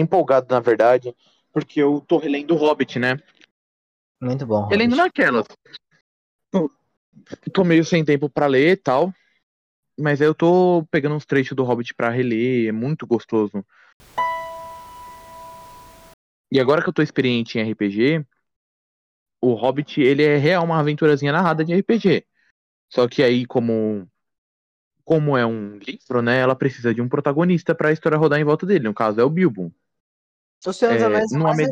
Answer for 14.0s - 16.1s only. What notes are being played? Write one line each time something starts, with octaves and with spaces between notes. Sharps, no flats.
E5 B5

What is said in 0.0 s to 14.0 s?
empolgado, na verdade porque eu tô relendo o Hobbit, né? Muito bom. Relendo naquelas. Tô, tô meio sem tempo para ler e tal. Mas aí eu tô pegando uns trechos do Hobbit para reler, é muito gostoso.